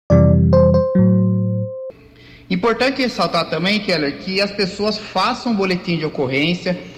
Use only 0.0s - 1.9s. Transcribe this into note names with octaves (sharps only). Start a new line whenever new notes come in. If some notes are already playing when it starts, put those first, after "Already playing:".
F2 C3 E3 G3 D5
C5
C5
A2 F#3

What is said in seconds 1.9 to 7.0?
Importante ressaltar também, Keller, que as pessoas façam um boletim de ocorrência,